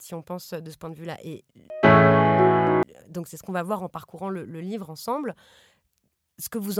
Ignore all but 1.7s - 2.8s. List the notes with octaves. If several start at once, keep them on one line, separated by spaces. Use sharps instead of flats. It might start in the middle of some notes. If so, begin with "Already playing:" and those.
Already playing: D#5
A2 E3 A3 C#4 E4 G#4
F#4
D#4